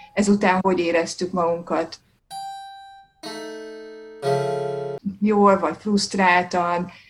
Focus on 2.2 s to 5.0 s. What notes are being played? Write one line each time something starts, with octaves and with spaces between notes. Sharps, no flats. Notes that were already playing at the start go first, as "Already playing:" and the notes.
G5
A3 D#4
C#3 F3 A3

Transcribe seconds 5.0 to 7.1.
jól vagy frusztráltan,